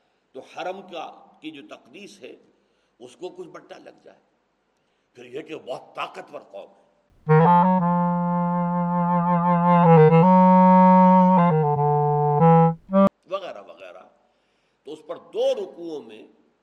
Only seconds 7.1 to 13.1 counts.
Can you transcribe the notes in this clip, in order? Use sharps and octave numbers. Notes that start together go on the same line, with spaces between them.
D#3
E3
F3
F#3
F3
E3
D#3
E3
F#3
F3
D#3
D3
D3
E3
G3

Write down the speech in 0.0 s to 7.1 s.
تو حرم کا کی جو تقدیس ہے، اس کو کچھ بٹا لگ جائے۔ پھر یہ کہ بہت طاقتور قوم ہے۔